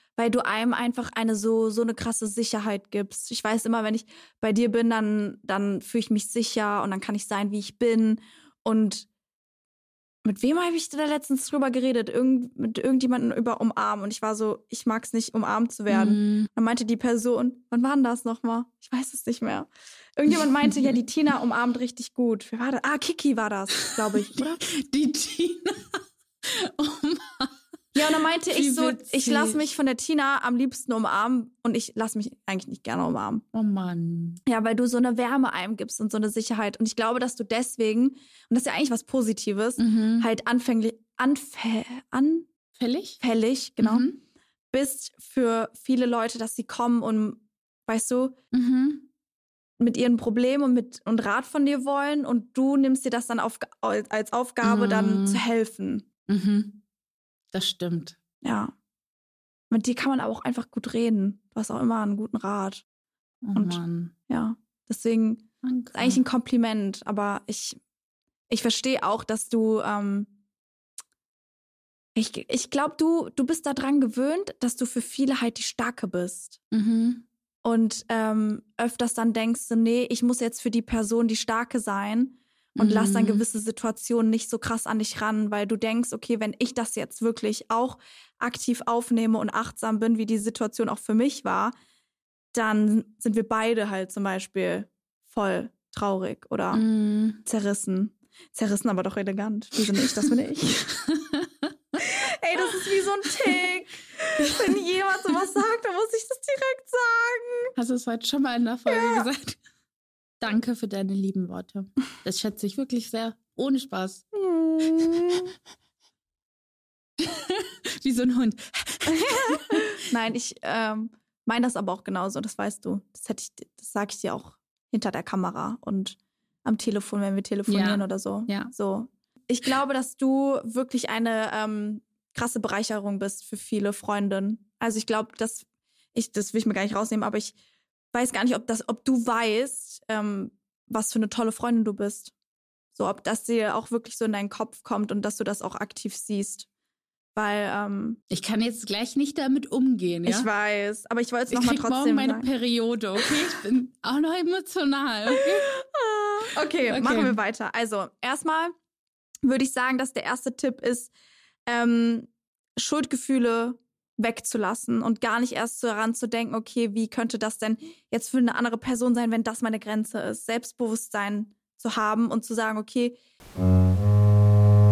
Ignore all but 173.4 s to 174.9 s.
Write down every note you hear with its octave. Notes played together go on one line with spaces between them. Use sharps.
F#2
G#2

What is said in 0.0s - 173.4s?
Weil du einem einfach eine so, so eine krasse Sicherheit gibst. Ich weiß immer, wenn ich bei dir bin, dann, dann fühle ich mich sicher und dann kann ich sein, wie ich bin. Und mit wem habe ich da letztens drüber geredet? Irgend, mit irgendjemandem über Umarmen. Und ich war so, ich mag es nicht, umarmt zu werden. Mhm. Dann meinte die Person, wann war denn das nochmal? Ich weiß es nicht mehr. Irgendjemand meinte, ja, die Tina umarmt richtig gut. Wer war das? Ah, Kiki war das, glaube ich, oder? Die Tina umarmt. Ja, und dann meinte Wie ich so, witzig. ich lasse mich von der Tina am liebsten umarmen und ich lasse mich eigentlich nicht gerne umarmen. Oh Mann. Ja, weil du so eine Wärme einem gibst und so eine Sicherheit. Und ich glaube, dass du deswegen, und das ist ja eigentlich was Positives, mhm. halt anfänglich, anfä, anfällig, fällig, genau, mhm. bist für viele Leute, dass sie kommen und, weißt du, mhm. Mit ihren Problemen und mit und Rat von dir wollen und du nimmst dir das dann auf, als Aufgabe, mhm. dann zu helfen. Mhm. Das stimmt. Ja. Mit dir kann man aber auch einfach gut reden. Du hast auch immer einen guten Rat. Oh und Mann. ja, deswegen Danke. ist eigentlich ein Kompliment, aber ich, ich verstehe auch, dass du, ähm, ich, ich glaube, du, du bist daran gewöhnt, dass du für viele halt die Starke bist. Mhm. Und ähm, öfters dann denkst du, nee, ich muss jetzt für die Person die Starke sein und mhm. lass dann gewisse Situationen nicht so krass an dich ran, weil du denkst, okay, wenn ich das jetzt wirklich auch aktiv aufnehme und achtsam bin, wie die Situation auch für mich war, dann sind wir beide halt zum Beispiel voll traurig oder mm. zerrissen. Zerrissen, aber doch elegant. Wieso nicht? Das bin ich. Ey, das ist wie so ein Tick. Wenn jemand sowas sagt, dann muss ich das direkt sagen. Hast du es heute schon mal in der Folge ja. gesagt? Danke für deine lieben Worte. Das schätze ich wirklich sehr. Ohne Spaß. Mm. wie so ein Hund. Nein, ich ähm, meine das aber auch genauso, das weißt du. Das hätte ich, das sage ich dir auch hinter der Kamera und am Telefon, wenn wir telefonieren ja. oder so. Ja. So. Ich glaube, dass du wirklich eine ähm, krasse Bereicherung bist für viele Freundinnen. Also ich glaube, dass ich, das will ich mir gar nicht rausnehmen, aber ich weiß gar nicht, ob das, ob du weißt, ähm, was für eine tolle Freundin du bist. So, ob das dir auch wirklich so in deinen Kopf kommt und dass du das auch aktiv siehst. Weil ähm, ich kann jetzt gleich nicht damit umgehen, ja. Ich weiß, aber ich wollte es nochmal trotzdem morgen meine sagen. Periode, okay? Ich bin auch noch emotional, okay? okay? okay, machen wir weiter. Also erstmal würde ich sagen, dass der erste Tipp ist, ähm, Schuldgefühle wegzulassen und gar nicht erst daran zu denken, okay, wie könnte das denn jetzt für eine andere Person sein, wenn das meine Grenze ist? Selbstbewusstsein zu haben und zu sagen, okay,